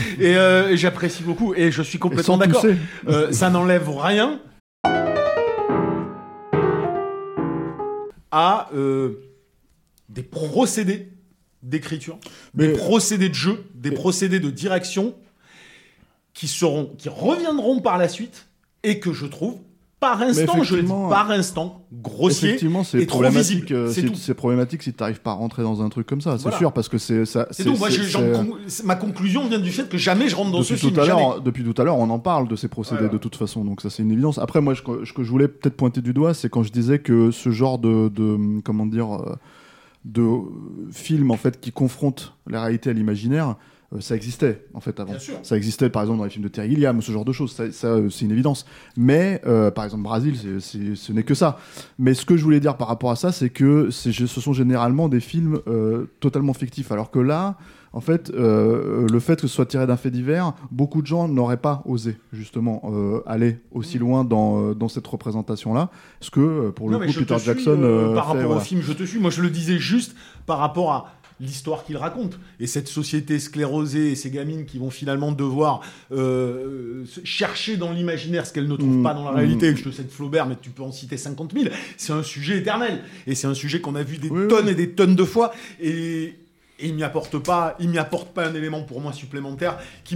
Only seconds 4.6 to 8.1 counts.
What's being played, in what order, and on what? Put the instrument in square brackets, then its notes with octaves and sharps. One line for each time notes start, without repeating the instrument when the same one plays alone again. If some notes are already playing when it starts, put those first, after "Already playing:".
[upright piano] G#2 E3 G#3 C4 F4 [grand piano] F#5
[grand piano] E5
D#5
D5
D#5
A#4
A4
G#4
[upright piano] G1 F2 C3 E3 G3
[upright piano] F2 C3 D#3 G#3 [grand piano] G4
[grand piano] F#4
G4
F4
G4
[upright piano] D#2 C#3 E3
[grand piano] G#4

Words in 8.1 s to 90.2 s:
à euh, des procédés d'écriture, des procédés de jeu, des procédés de direction qui seront, qui reviendront par la suite et que je trouve par instant, je dis, par instant, grossier. Effectivement, c'est problématique. euh, C'est problématique si tu n'arrives pas à rentrer dans un truc comme ça, c'est Voilà. sûr, parce que c'est ça. C'est tout. Moi, je- j'en c'est- con- ma conclusion vient du fait que jamais je rentre dans ce depuis film. tout à l'heure, depuis tout à l'heure, on en parle de ces procédés de toute façon, donc ça c'est une évidence. Après, moi, ce que je voulais peut-être pointer du doigt, c'est quand je disais que ce genre de, de comment dire, euh, de film en fait qui confronte la réalité à l'imaginaire, ça existait en fait avant. Bien sûr. Ça existait par exemple dans les films de Terry Gilliam, ce genre de choses. Ça, ça, euh, c'est une évidence. Mais euh, par exemple, c'est- ce n'est que ça. Mais ce que je voulais dire par rapport à ça, c'est que ce sont généralement des films euh, totalement fictifs. Alors que là, en fait, euh, le fait que ce soit tiré d'un fait divers, beaucoup de gens n'auraient pas osé justement euh, aller aussi loin dans, euh, dans cette représentation-là. Parce que euh, pour Non, le mais coup, Peter suis, Jackson. euh, euh, par fait, rapport voilà. au film, je te suis. Moi, je le disais juste par rapport à l'histoire qu'il raconte et cette société sclérosée et ces gamines qui vont finalement devoir euh, chercher dans l'imaginaire ce qu'elles ne trouvent Mm, pas dans la mm. réalité. Je te cite Flaubert, mais tu peux en citer 50 000. C'est un sujet éternel et c'est un sujet qu'on a vu des Oui, tonnes oui. et des tonnes de fois et et il m'y apporte pas, il m'y apporte pas un élément pour moi supplémentaire qui